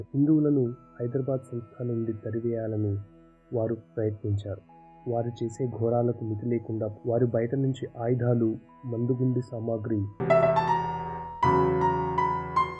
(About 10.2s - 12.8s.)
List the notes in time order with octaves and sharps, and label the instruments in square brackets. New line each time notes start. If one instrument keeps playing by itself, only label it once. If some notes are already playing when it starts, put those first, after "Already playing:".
Already playing: [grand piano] E1 E2 C3
E5
E5
A5
A#5
E2 C#3 F#3 B5
A#5
B5
C6